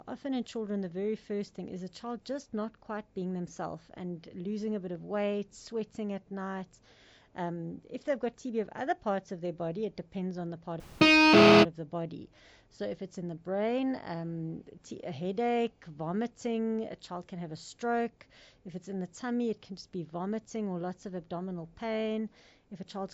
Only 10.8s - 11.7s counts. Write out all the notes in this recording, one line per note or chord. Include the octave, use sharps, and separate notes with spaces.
D#4
G#3 E4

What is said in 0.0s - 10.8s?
often in children, the very first thing is a child just not quite being themselves and losing a bit of weight, sweating at night. Um, if they've got TB of other parts of their body, it depends on the part